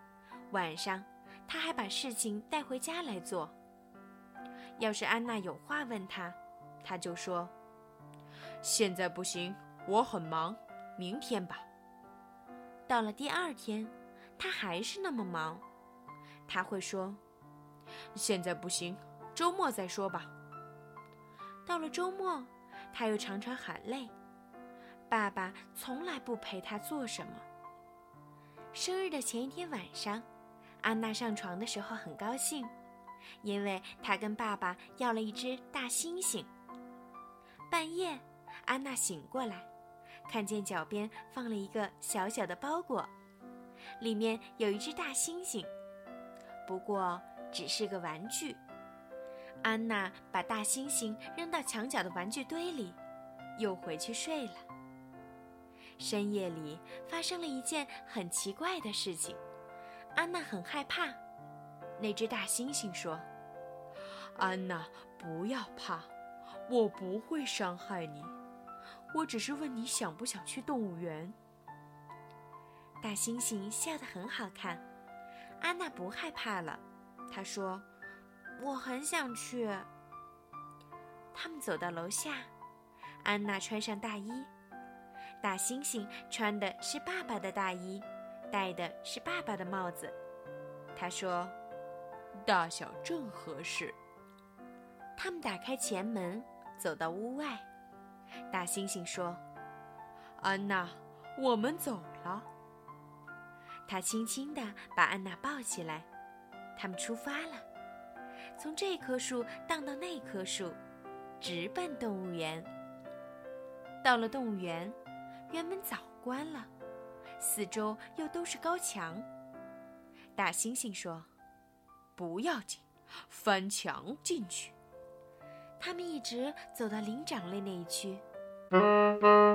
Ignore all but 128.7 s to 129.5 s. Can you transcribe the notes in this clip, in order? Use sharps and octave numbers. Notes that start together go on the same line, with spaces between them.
F#3
G#3
G#3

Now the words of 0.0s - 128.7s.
晚上他还把事情带回家来做。要是安娜有话问他，他就说：“现在不行，我很忙，明天吧。”到了第二天，他还是那么忙。他会说：“现在不行，周末再说吧。”到了周末，他又常常喊累。爸爸从来不陪他做什么。生日的前一天晚上，安娜上床的时候很高兴，因为她跟爸爸要了一只大猩猩。半夜，安娜醒过来。看见脚边放了一个小小的包裹，里面有一只大猩猩，不过只是个玩具。安娜把大猩猩扔到墙角的玩具堆里，又回去睡了。深夜里发生了一件很奇怪的事情，安娜很害怕。那只大猩猩说：“安娜，不要怕，我不会伤害你。”我只是问你想不想去动物园。大猩猩笑得很好看，安娜不害怕了。她说：“我很想去。”他们走到楼下，安娜穿上大衣，大猩猩穿的是爸爸的大衣，戴的是爸爸的帽子。他说：“大小正合适。”他们打开前门，走到屋外。大猩猩说：“安娜，我们走了。”他轻轻地把安娜抱起来，他们出发了，从这棵树荡到那棵树，直奔动物园。到了动物园，园门早关了，四周又都是高墙。大猩猩说：“不要紧，翻墙进去。”他们一直走到灵长类那一区，